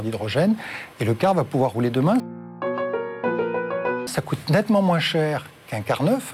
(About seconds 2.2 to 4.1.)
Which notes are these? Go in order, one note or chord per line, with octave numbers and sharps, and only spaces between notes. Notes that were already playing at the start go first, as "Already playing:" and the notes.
Already playing: A#2 F3
B2 C#5
C#5
A#4
A#2 F3 B4
A#4
B4
C#5
B2 B4